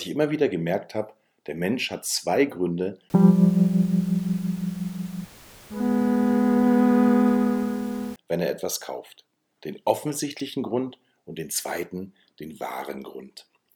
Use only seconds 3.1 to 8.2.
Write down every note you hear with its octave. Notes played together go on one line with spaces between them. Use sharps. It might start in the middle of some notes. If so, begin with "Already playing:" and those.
F3 G3
G#3 B3